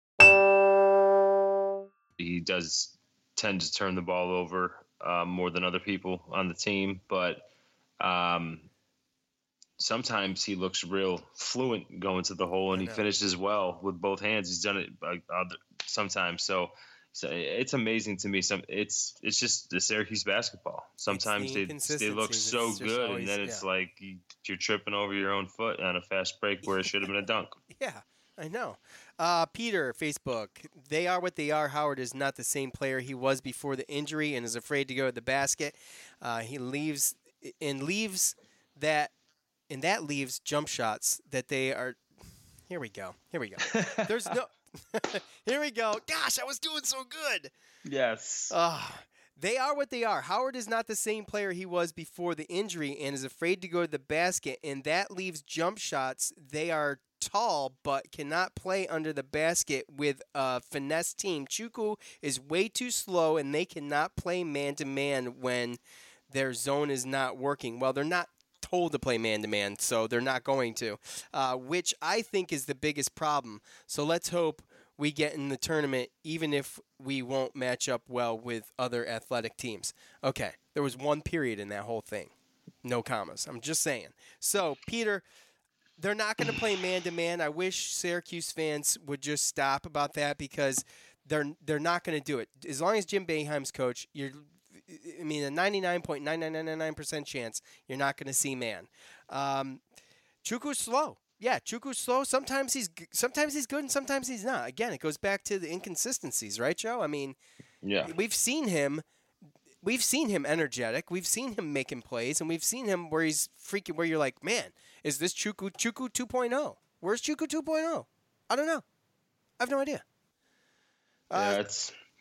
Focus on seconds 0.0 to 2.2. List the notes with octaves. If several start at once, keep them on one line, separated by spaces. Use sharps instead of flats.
G3 E7